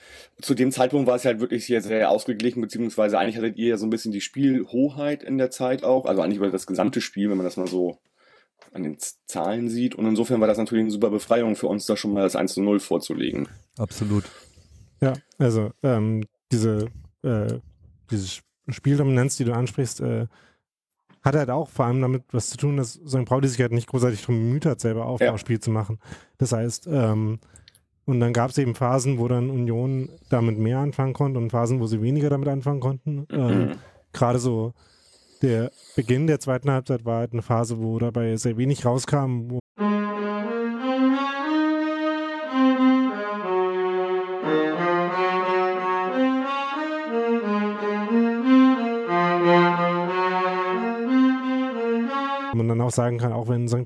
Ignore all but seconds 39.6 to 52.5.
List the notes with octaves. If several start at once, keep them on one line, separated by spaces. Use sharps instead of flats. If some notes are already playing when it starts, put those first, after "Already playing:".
G#3
G#3
A#3
C4
C#4
D#4
D#4
C4
C4
G#3
F#3
D#3
F3
F#3
F#3
F#3
C4
C#4
D#4
A#3
G#3
G#3
A#3
C4
A#3
F3
F3
F3
F#3
A#3
C4
C4
A#3
C#4